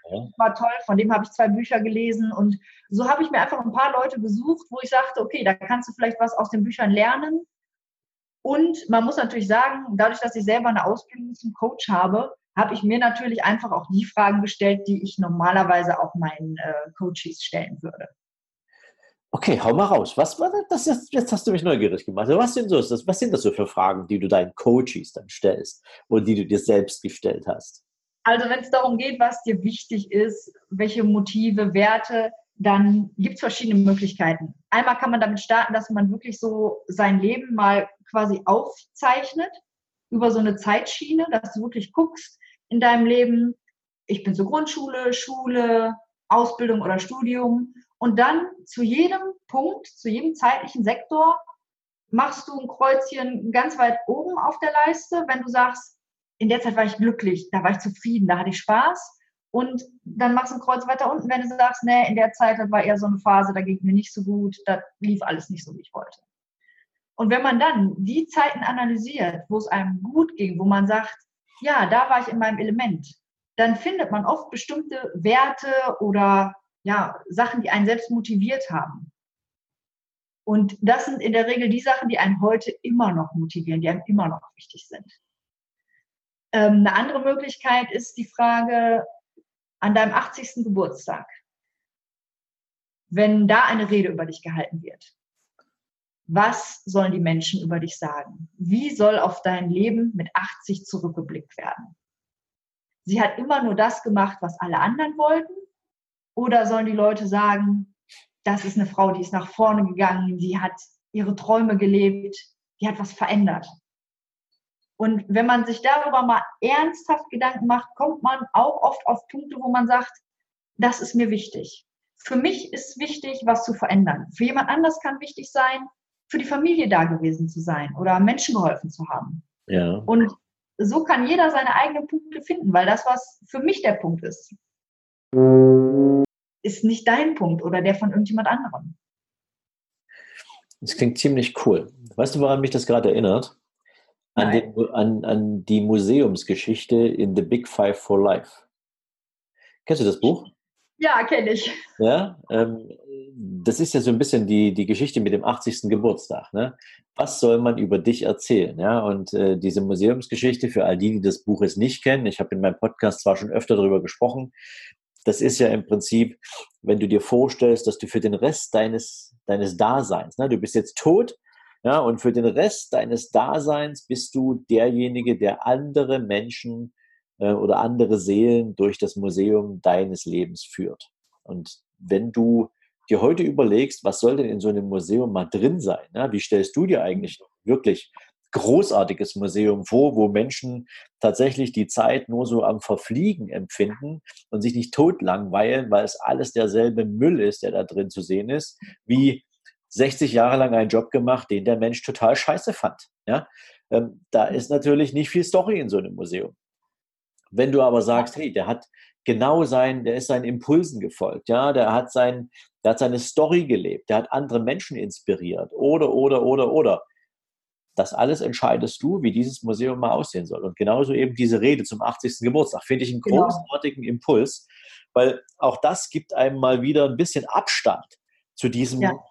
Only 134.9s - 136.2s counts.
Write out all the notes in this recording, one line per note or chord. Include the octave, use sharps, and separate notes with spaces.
C3
C#3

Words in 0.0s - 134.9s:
Ja. War toll, von dem habe ich zwei Bücher gelesen und so habe ich mir einfach ein paar Leute besucht, wo ich sagte, okay, da kannst du vielleicht was aus den Büchern lernen. Und man muss natürlich sagen, dadurch, dass ich selber eine Ausbildung zum Coach habe, habe ich mir natürlich einfach auch die Fragen gestellt, die ich normalerweise auch meinen äh, Coaches stellen würde. Okay, hau mal raus. Was war das? Jetzt, jetzt hast du mich neugierig gemacht. Also was sind, so, was sind das so für Fragen, die du deinen Coaches dann stellst und die du dir selbst gestellt hast? Also wenn es darum geht, was dir wichtig ist, welche Motive, Werte, dann gibt es verschiedene Möglichkeiten. Einmal kann man damit starten, dass man wirklich so sein Leben mal quasi aufzeichnet über so eine Zeitschiene, dass du wirklich guckst in deinem Leben, ich bin zur Grundschule, Schule, Ausbildung oder Studium und dann zu jedem Punkt, zu jedem zeitlichen Sektor machst du ein Kreuzchen ganz weit oben auf der Leiste, wenn du sagst, in der Zeit war ich glücklich, da war ich zufrieden, da hatte ich Spaß. Und dann machst du ein Kreuz weiter unten, wenn du sagst, nee, in der Zeit, das war eher so eine Phase, da ging mir nicht so gut, da lief alles nicht so, wie ich wollte. Und wenn man dann die Zeiten analysiert, wo es einem gut ging, wo man sagt, ja, da war ich in meinem Element, dann findet man oft bestimmte Werte oder ja, Sachen, die einen selbst motiviert haben. Und das sind in der Regel die Sachen, die einen heute immer noch motivieren, die einem immer noch wichtig sind. Ähm, eine andere Möglichkeit ist die Frage an deinem 80. Geburtstag, wenn da eine Rede über dich gehalten wird. Was sollen die Menschen über dich sagen? Wie soll auf dein Leben mit 80 zurückgeblickt werden? Sie hat immer nur das gemacht, was alle anderen wollten? Oder sollen die Leute sagen, das ist eine Frau, die ist nach vorne gegangen, die hat ihre Träume gelebt, die hat was verändert? Und wenn man sich darüber mal ernsthaft Gedanken macht, kommt man auch oft auf Punkte, wo man sagt, das ist mir wichtig. Für mich ist wichtig, was zu verändern. Für jemand anders kann wichtig sein, für die Familie da gewesen zu sein oder Menschen geholfen zu haben. Ja. Und so kann jeder seine eigenen Punkte finden, weil das, was für mich der Punkt ist,